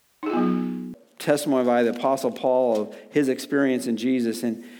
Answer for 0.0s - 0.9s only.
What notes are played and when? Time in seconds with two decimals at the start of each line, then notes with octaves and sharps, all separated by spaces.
0.23 D#4
0.26 G#4
0.30 F4
0.33 B3
0.37 F#3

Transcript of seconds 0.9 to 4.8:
testimony by the Apostle Paul of his experience in Jesus. And,